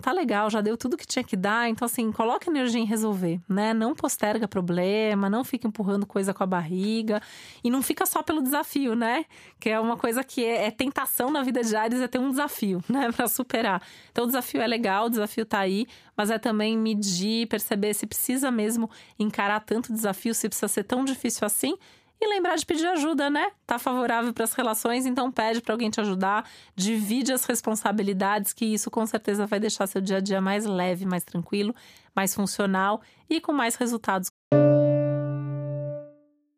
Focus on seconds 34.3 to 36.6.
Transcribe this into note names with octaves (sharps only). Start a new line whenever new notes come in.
C#3 D4